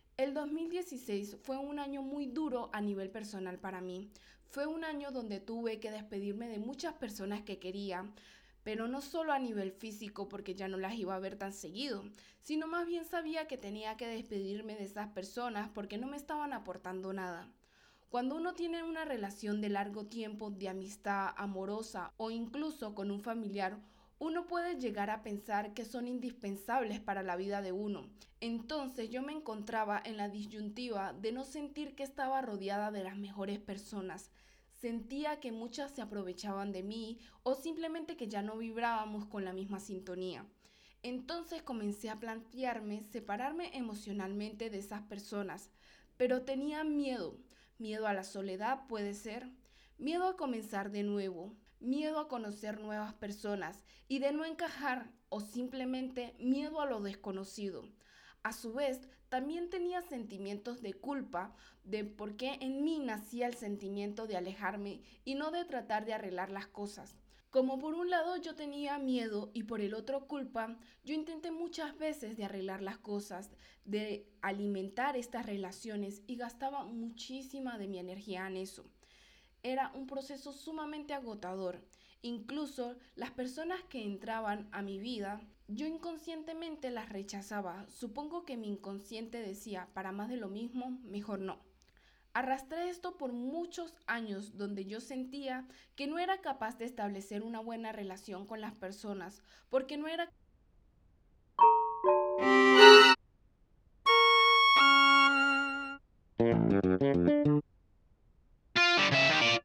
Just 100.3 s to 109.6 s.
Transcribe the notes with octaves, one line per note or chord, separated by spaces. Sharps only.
A4 A#5 C#6
F#4 D5 A5
C4 G4
G#4 A#5 E6 F#6
A#4 C#6
C#4 F6
A#2
A1
G2
F#2
C#3
F2
D4
D3
F4
D3 G3
C#3 E5
D#3 G4
F4 D5